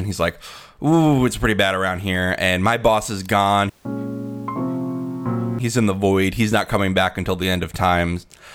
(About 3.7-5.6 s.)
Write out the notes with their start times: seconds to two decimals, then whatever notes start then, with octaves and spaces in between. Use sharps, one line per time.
3.85 A#2 G#3 C#4
4.48 C6
4.56 C3 F3 C4 C#6
5.25 A#2 F#3 C4